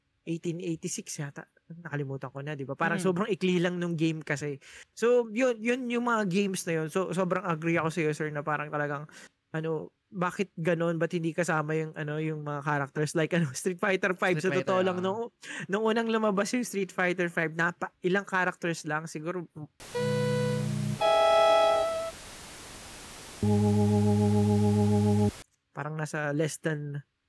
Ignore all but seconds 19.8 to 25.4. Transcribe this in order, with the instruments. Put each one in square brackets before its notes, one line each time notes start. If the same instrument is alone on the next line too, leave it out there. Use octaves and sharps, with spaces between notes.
[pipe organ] A#2 D3 G#3 [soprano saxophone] B4
[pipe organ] G#4 D#5 G5 [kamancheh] E5 [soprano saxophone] G#5
[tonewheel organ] G#2 G#3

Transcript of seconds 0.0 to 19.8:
1886 yata. Nakalimutan ko na, di ba? Parang Mm. sobrang ikli lang nung game kasi. So, yun, yun yung mga games na yun. So, sobrang agree ako sa iyo, sir, na parang talagang, ano, bakit ganon? Ba't hindi kasama yung, ano, yung mga characters? Like, ano, Street Fighter 5. Street sa totoo lang, ah. nung, nung unang lumabas yung Street Fighter 5, napa, ilang characters lang, siguro,